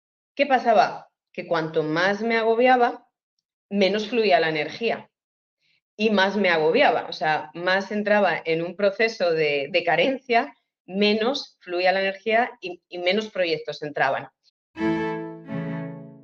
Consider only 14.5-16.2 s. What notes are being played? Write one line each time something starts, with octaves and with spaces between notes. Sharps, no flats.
E3 A3 E4 A4
C#3 E3 A3 C#4